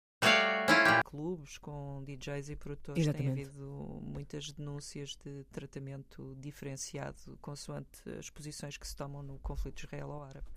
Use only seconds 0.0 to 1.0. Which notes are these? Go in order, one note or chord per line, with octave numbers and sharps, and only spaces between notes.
G3 A3 F#4 C#5 D5 F5
C#4 E4 F4
A#2 G4